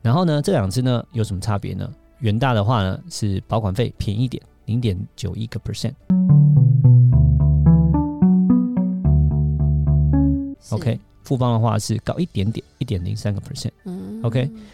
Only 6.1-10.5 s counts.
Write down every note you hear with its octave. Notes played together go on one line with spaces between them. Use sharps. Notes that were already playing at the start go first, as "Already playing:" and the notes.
Already playing: F#3
D3
B2
B2
D2
D2
E3
D4
F#3
B3
F#3
D2
D2
D2
D2
C#4